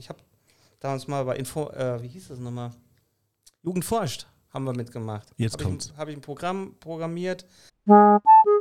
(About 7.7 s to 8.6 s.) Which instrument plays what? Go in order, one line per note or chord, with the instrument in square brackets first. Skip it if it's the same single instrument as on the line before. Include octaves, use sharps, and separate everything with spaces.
[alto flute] G#3
A5
G#4